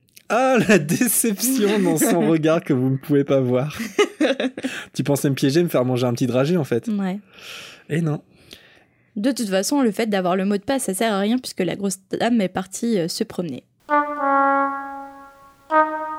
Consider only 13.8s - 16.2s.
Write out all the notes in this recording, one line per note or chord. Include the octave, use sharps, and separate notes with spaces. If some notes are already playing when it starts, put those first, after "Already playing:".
D4
C#4
D#4